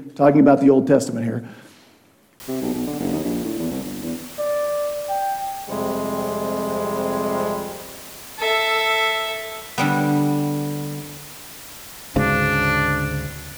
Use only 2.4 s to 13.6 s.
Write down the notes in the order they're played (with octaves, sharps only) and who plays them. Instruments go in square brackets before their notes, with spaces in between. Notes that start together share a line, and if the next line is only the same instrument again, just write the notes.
[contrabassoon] C3
B1
B1
D3
F#1
D#2
A#1
A2
E2
C2
G1
E2
[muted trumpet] D5
G5
[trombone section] F2 C3 G3 G#3
[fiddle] A4 E5
[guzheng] D3 G3 B3
[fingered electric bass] D2 G#2 C#3 [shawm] D4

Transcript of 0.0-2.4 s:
talking about the Old Testament here.